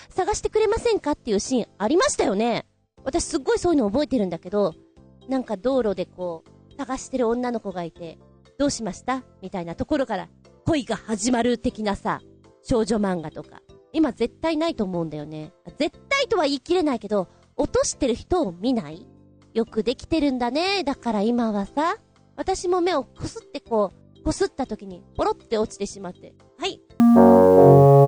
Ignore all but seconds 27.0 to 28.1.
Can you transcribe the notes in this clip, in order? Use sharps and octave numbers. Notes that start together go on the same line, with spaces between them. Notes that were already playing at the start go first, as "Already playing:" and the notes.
Already playing: A#3
F#2
C#3